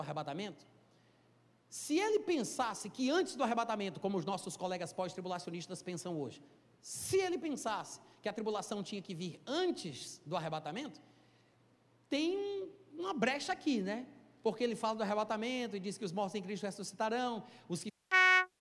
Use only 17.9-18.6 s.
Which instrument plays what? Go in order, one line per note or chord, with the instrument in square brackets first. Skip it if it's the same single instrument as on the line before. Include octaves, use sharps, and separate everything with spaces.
[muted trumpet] F#4